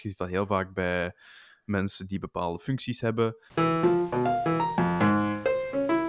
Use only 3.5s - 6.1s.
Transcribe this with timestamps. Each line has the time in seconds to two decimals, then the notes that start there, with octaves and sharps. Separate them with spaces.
3.57 E3
3.83 F3
4.13 B2
4.25 F5
4.46 E3
4.60 A#5
4.78 F2
5.01 G#2
5.46 C5
5.73 C#4
5.89 E4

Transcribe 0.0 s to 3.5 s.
Je ziet dat heel vaak bij mensen die bepaalde functies hebben,